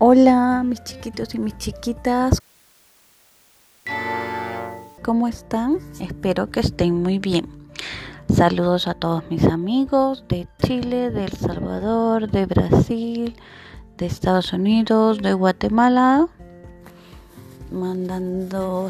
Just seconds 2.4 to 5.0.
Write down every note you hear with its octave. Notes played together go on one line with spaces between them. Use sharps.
F#2 A#2 D4 A4 B6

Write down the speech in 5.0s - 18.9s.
¿cómo están? Espero que estén muy bien. Saludos a todos mis amigos de Chile, de El Salvador, de Brasil, de Estados Unidos, de Guatemala. Mandando